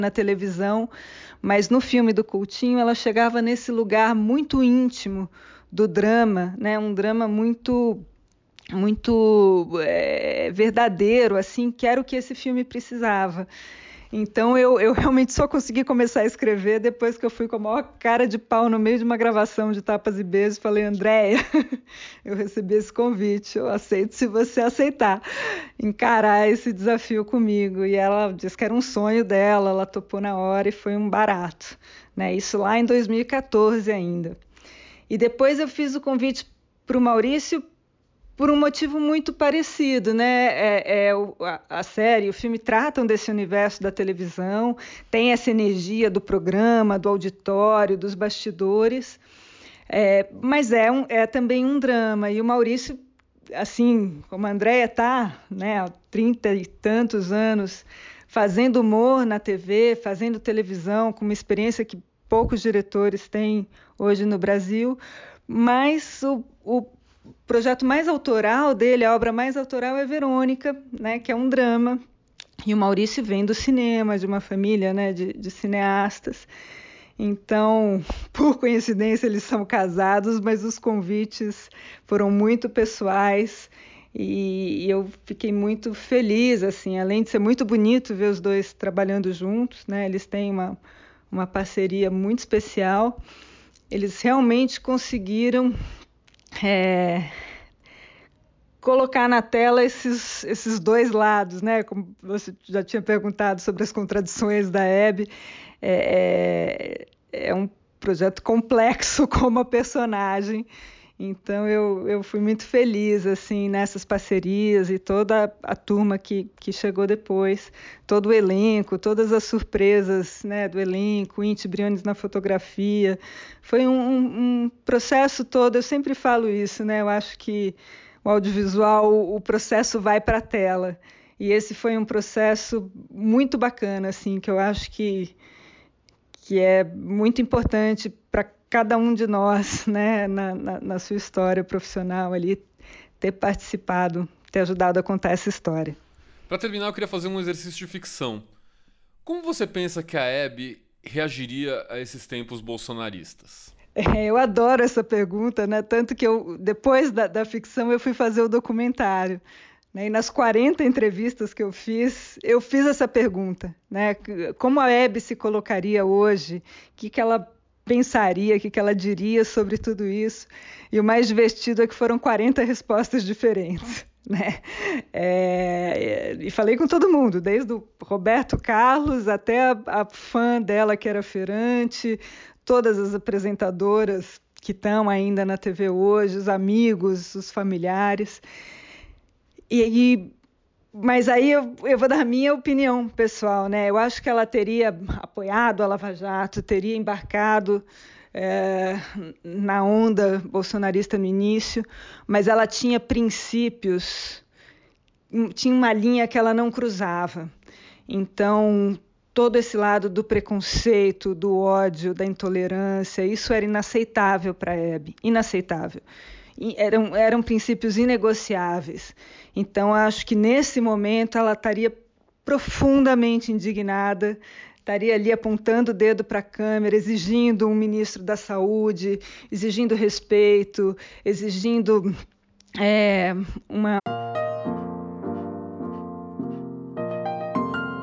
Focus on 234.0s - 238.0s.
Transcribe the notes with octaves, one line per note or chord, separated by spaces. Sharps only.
A#2 A#3 F5
D#5
F2 F3 A#3
G2 F3 A#3
F2 F3 A#3
C3 F3 A#3
A#2 F3 A#3 D#5
D#5
G5
D#5
F2 C3 G3 A#3 C6
F6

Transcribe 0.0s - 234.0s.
na televisão, mas no filme do Coutinho ela chegava nesse lugar muito íntimo do drama, né? um drama muito muito é, verdadeiro, assim, que era o que esse filme precisava. Então eu, eu realmente só consegui começar a escrever depois que eu fui com a maior cara de pau no meio de uma gravação de tapas e beijos. Falei, Andréia, eu recebi esse convite, eu aceito se você aceitar encarar esse desafio comigo. E ela disse que era um sonho dela, ela topou na hora e foi um barato. Né? Isso lá em 2014 ainda. E depois eu fiz o convite para o Maurício por um motivo muito parecido, né? É, é a, série, o filme tratam desse universo da televisão, tem essa energia do programa, do auditório, dos bastidores, é, mas é, um, é também um drama. E o Maurício, assim como a Andréia está, né, há trinta e tantos anos fazendo humor na TV, fazendo televisão, com uma experiência que poucos diretores têm hoje no Brasil, mas o, o o projeto mais autoral dele, a obra mais autoral é Verônica, né, que é um drama. E o Maurício vem do cinema, de uma família né, de, de cineastas. Então, por coincidência, eles são casados, mas os convites foram muito pessoais e eu fiquei muito feliz, assim, além de ser muito bonito ver os dois trabalhando juntos, né? Eles têm uma, uma parceria muito especial. Eles realmente conseguiram é, colocar na tela esses, esses dois lados, né? Como você já tinha perguntado sobre as contradições da Hebe, é, é, é um projeto complexo como a personagem então eu, eu fui muito feliz assim nessas parcerias e toda a, turma que, que chegou depois, todo o elenco, todas as surpresas né, do elenco, Inti Briones na fotografia. Foi um, um, processo todo, eu sempre falo isso, né? Eu acho que o audiovisual, o, processo vai para a tela. E esse foi um processo muito bacana, assim, que eu acho que, que é muito importante cada um de nós, né, na, na, na sua história profissional ali, ter participado, ter ajudado a contar essa história. Para terminar, eu queria fazer um exercício de ficção. Como você pensa que a Hebe reagiria a esses tempos bolsonaristas? É, eu adoro essa pergunta, né? Tanto que eu, depois da, da ficção, eu fui fazer o documentário. Né? E nas 40 entrevistas que eu fiz, eu fiz essa pergunta, né? Como a Hebe se colocaria hoje? O que, que ela pensaria, o que, que ela diria sobre tudo isso. E o mais divertido é que foram 40 respostas diferentes. Né? É, e falei com todo mundo, desde o Roberto Carlos até a, a fã dela, que era feirante, todas as apresentadoras que estão ainda na TV hoje, os amigos, os familiares. E, e mas aí eu, eu, vou dar a minha opinião pessoal, né? Eu acho que ela teria apoiado a Lava Jato, teria embarcado é, na onda bolsonarista no início, mas ela tinha princípios, tinha uma linha que ela não cruzava. Então, todo esse lado do preconceito, do ódio, da intolerância, isso era inaceitável para a Hebe, inaceitável eram, eram princípios inegociáveis. Então, acho que nesse momento ela estaria profundamente indignada, estaria ali apontando o dedo para a câmera, exigindo um ministro da Saúde, exigindo respeito, exigindo é, uma,